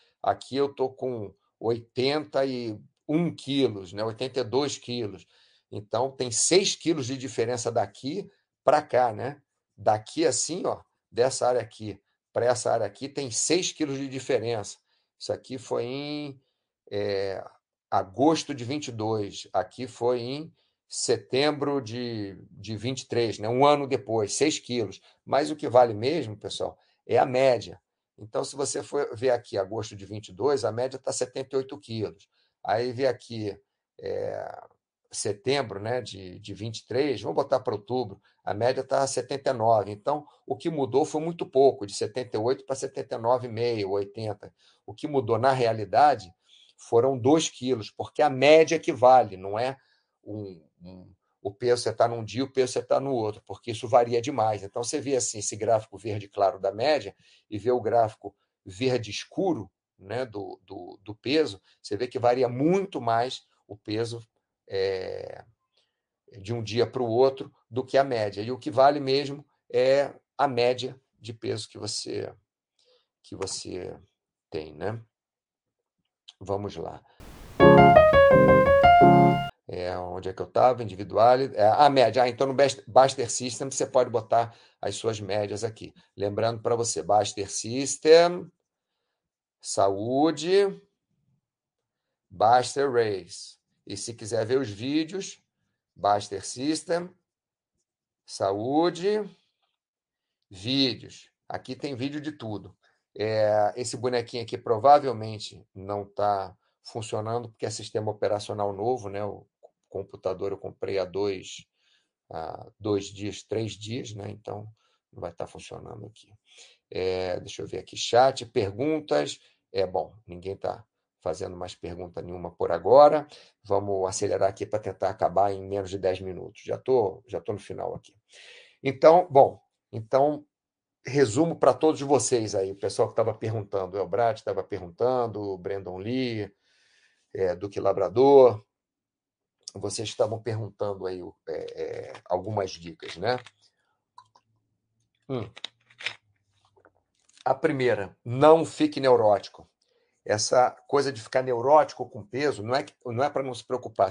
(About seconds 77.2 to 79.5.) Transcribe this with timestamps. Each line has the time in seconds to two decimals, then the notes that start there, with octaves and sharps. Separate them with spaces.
77.60 C#3 F3 G#3 C#5
77.78 F5
77.96 D#5
78.13 C#5
78.31 C3 D#3 G3 C5
78.48 C5
78.66 C#5
78.83 F5
79.01 C#3 F3 G#3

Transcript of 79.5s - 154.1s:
É, onde é que eu estava? Individual. É, a média. Ah, então no Baster System você pode botar as suas médias aqui. Lembrando para você, Baster System, saúde, Baster Race. E se quiser ver os vídeos, Baster System, saúde, vídeos. Aqui tem vídeo de tudo. É, esse bonequinho aqui provavelmente não está funcionando porque é sistema operacional novo, né? O computador eu comprei há dois, há dois dias, três dias, né? Então não vai estar tá funcionando aqui. É, deixa eu ver aqui, chat, perguntas. É bom, ninguém está fazendo mais pergunta nenhuma por agora. Vamos acelerar aqui para tentar acabar em menos de 10 minutos. Já estou já tô no final aqui. Então, bom, então resumo para todos vocês aí, o pessoal que estava perguntando, o Elbrat estava perguntando, o Brandon Lee, é, Duque Labrador, vocês estavam perguntando aí é, é, algumas dicas, né? Hum. A primeira, não fique neurótico essa coisa de ficar neurótico com peso não é, não é para não se preocupar,